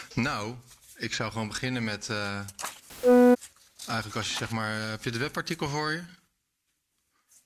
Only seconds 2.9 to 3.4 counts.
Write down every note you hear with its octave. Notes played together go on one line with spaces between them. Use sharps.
B3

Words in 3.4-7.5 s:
eigenlijk als je zeg maar. Heb je de webartikel voor je?